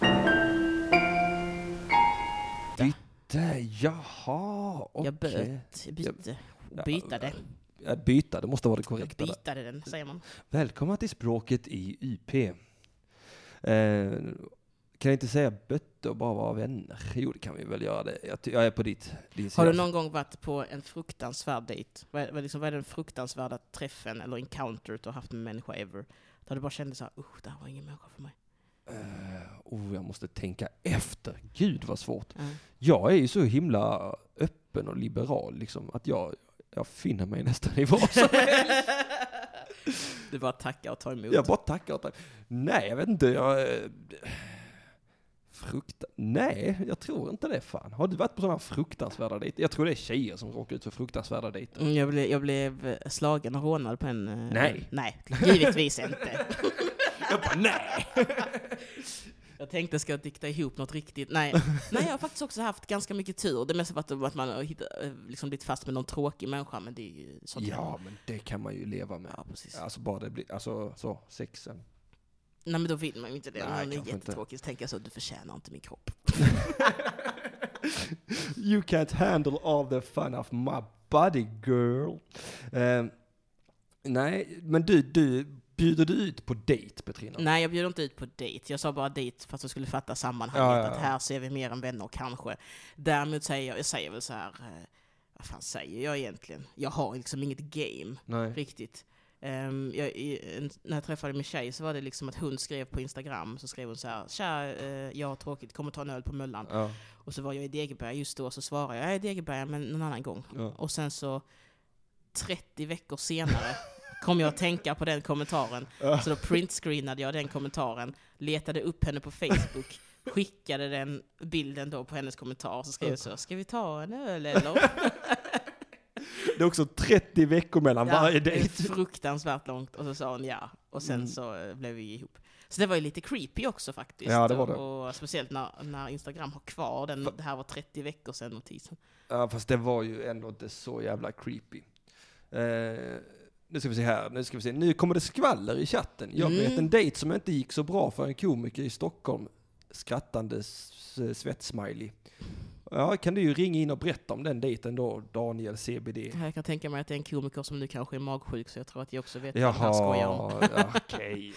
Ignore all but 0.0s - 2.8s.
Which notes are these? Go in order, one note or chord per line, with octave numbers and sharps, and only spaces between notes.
D#1 C2 A#6 F7
E4 G6
F3 F5 D7
G#5 A#5 C7 C#7